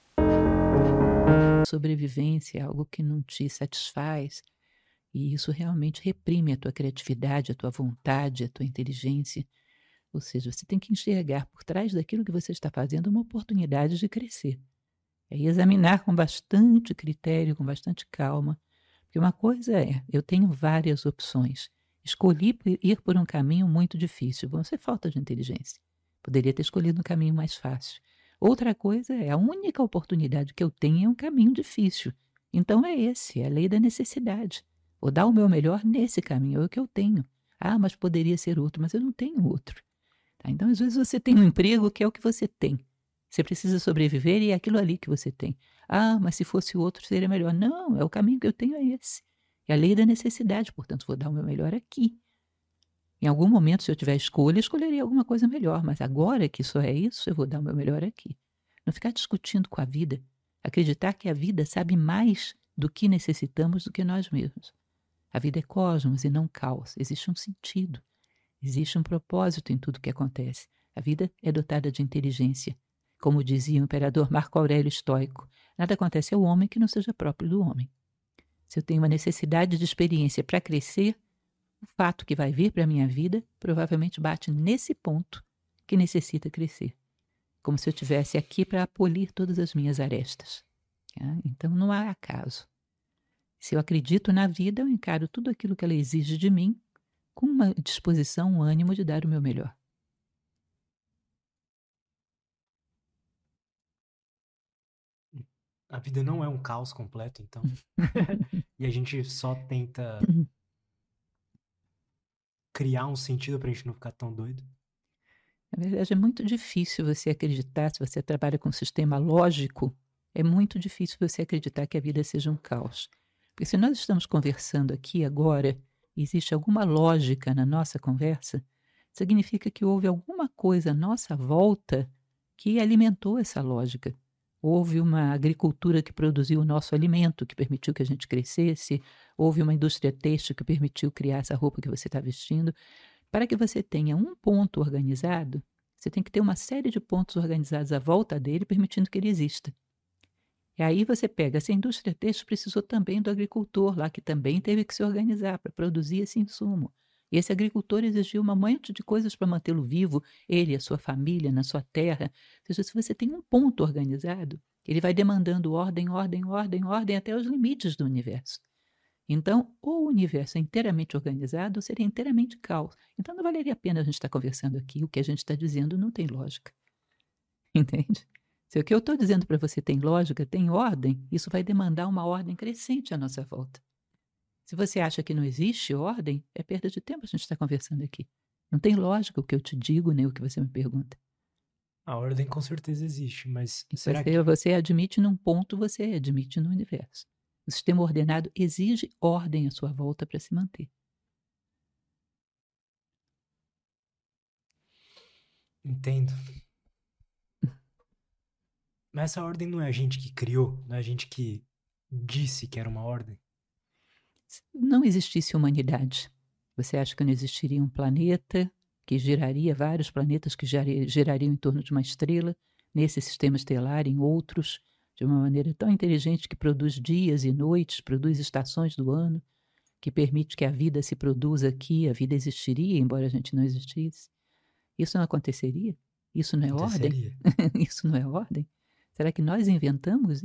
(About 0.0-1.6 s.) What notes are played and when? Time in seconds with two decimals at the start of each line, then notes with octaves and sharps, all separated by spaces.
0.18 F1 D#4
0.45 F1
0.72 C#3
1.00 C#2
1.27 D#3